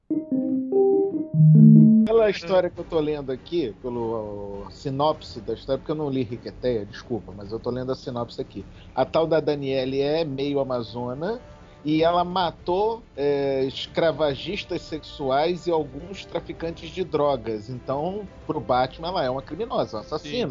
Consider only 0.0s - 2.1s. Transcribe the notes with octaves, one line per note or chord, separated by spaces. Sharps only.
D#4
C4
C4
G4
D#4
D#4
D#3
A3
D#4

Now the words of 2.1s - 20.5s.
Pela história que eu tô lendo aqui, pelo sinopse da história, porque eu não li Riqueteia, desculpa, mas eu tô lendo a sinopse aqui. A tal da Daniele é meio amazona e ela matou é, escravagistas sexuais e alguns traficantes de drogas. Então, pro Batman, ela é uma criminosa, uma assassina.